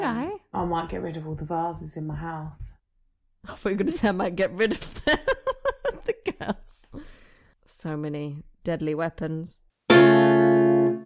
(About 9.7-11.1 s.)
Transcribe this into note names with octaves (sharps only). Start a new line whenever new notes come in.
C#3 A3 F4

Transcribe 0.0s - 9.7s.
you um, know. I might get rid of all the vases in my house. I thought you were going to say I might get rid of them. the girls. So many deadly weapons.